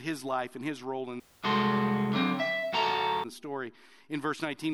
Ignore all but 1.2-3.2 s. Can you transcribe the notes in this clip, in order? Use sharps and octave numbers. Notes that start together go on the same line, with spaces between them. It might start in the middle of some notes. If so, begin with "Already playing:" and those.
C2 F2 G#3 F#4 A4 C6
D3 F#3 C4
E5
F2 F#4 A4 A#5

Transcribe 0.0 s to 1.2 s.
his life and his role in